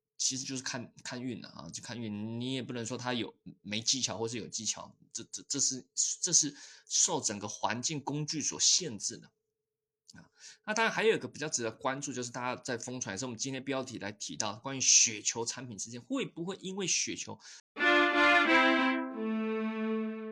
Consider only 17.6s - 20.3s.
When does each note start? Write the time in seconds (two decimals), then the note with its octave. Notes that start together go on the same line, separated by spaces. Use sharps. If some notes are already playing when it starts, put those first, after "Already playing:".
17.80 D4 F4
18.14 D4 F4
18.47 C4 E4
19.15 A3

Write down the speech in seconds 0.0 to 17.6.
其实就是看看运了啊，就看运，你也不能说他有没技巧或是有技巧，这这这是这是受整个环境工具所限制的。啊，那当然还有一个比较值得关注，就是大家在疯传，是我们今天标题来提到关于雪球产品之间，会不会因为雪球